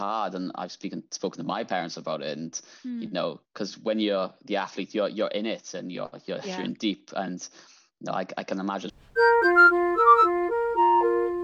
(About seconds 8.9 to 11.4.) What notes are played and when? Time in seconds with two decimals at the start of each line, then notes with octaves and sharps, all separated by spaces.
9.15 A#4 G6
9.41 F4 G6
9.55 F6
9.69 F4
9.95 A#4 E6
10.05 D6
10.15 E6
10.22 F4
10.49 A#4
10.75 F4 A#5
11.02 A#4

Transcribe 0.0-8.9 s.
hard and i've spoken spoken to my parents about it and mm. you know because when you're the athlete you're you're in it and you're you're, yeah. you're in deep and you know I, I can imagine